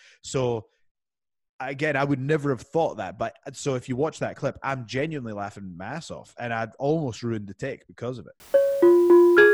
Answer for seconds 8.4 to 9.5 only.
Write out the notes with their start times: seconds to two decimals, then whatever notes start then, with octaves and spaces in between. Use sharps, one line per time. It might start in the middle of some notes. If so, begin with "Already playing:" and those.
8.54 C#5
8.82 F4
9.10 F4
9.37 G#4 F6 G#6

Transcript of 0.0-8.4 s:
So again, I would never have thought that. But uh, so if you watch that clip, I'm genuinely laughing my ass off. And I'd almost ruined the take because of it.